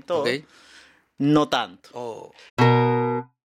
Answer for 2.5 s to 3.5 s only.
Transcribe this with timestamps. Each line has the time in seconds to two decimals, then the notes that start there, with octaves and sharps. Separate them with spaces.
2.58 B2 A#4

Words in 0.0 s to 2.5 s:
todo, no tanto. Oh,